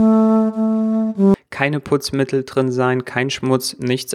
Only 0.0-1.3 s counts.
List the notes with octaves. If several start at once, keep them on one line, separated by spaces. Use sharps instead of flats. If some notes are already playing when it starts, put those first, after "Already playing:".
Already playing: A3
A3
G3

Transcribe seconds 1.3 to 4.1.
keine Putzmittel drin sein, kein Schmutz, nichts.